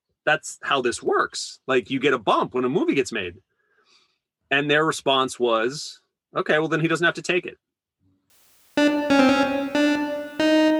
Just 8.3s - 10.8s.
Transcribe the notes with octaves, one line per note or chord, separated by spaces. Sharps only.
D4
C#4
C4
C#4
D4
D#4